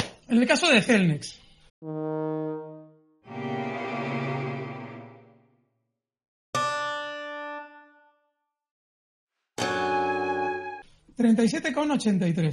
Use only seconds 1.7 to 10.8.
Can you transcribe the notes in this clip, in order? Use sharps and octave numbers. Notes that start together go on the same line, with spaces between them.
D#3
A#2 C#3 A#3 B3 E4 G4
D4
F#2 D3 F#3 G#5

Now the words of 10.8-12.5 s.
37,83.